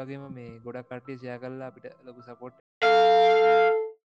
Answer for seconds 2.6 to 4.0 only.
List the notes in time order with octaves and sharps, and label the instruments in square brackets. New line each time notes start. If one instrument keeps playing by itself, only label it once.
[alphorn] A4 [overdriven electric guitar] F5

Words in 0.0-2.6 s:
වගේම මේ ගොඩක් කටේ සය කරලා අපිට ලොකු සපොට්